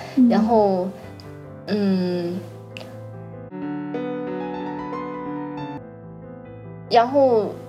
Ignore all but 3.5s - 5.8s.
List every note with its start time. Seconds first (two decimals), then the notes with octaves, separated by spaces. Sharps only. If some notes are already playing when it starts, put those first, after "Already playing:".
Already playing: D3 F#3
3.62 D3
3.94 B3
4.27 F#3
4.40 G#5
4.54 A5
4.60 D3
4.66 A#5
4.79 B5
4.92 B3 C6
5.14 B5
5.26 D3
5.36 A#5
5.57 C#3 A5